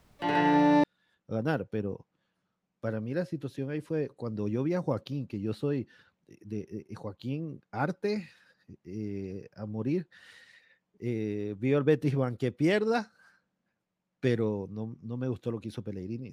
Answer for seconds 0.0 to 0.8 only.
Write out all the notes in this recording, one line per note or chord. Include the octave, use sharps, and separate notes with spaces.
F3 D4
D3
F3